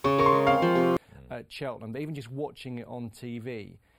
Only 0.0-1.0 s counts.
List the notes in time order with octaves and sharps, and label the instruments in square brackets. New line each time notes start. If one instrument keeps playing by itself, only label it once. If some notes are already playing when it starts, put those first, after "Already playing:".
[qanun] C#3 [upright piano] C#6
[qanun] A#4 [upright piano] C#6
[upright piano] C6
[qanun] G#3
[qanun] C4 [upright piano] F5
[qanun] F3
C3